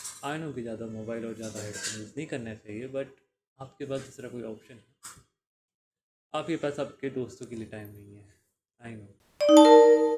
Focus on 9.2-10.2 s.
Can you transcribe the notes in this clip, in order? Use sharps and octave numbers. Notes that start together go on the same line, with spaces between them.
D5
D#4
A5
A#4